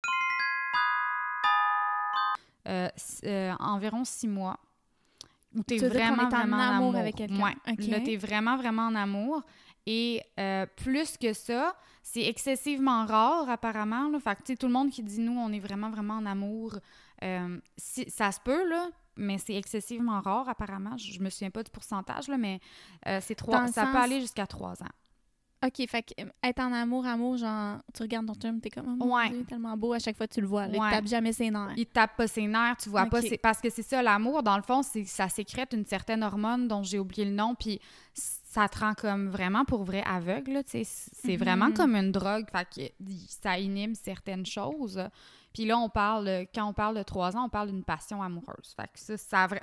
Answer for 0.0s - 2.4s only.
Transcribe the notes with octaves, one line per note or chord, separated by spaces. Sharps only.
C6 F6 C7 D#7
C7
B6
G#6
B5 D#6 F#6 G#6
G#5 B5 D#6 A6
C6 D#6 G6